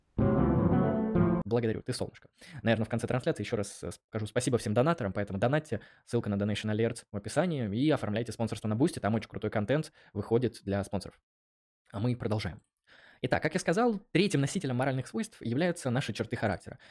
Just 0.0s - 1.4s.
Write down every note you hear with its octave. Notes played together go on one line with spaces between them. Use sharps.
A2 C3 F#3
C#2 B2 E3 F3
F#2 A2 D3 F3
C#3 F#3 B3
A3
A2 F3